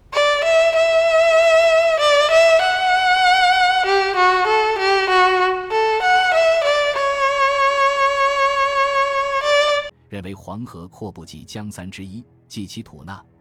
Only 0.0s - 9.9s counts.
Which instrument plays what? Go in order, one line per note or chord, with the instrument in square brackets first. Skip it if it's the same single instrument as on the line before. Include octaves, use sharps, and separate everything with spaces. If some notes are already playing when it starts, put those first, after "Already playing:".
[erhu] D5
E5
E5
D5
E5
F#5
G4
F#4
A4
G4
F#4
A4
F#5
E5
D5
C#5
D5